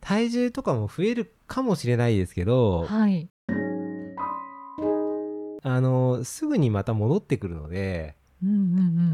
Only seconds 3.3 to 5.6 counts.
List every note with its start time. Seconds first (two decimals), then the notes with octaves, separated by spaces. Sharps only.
3.49 G#2 F#3 C#4 A#6
4.17 B5 C6 D#6
4.78 D#4 G#4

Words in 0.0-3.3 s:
体重とかも増えるかもしれないですけど、はい。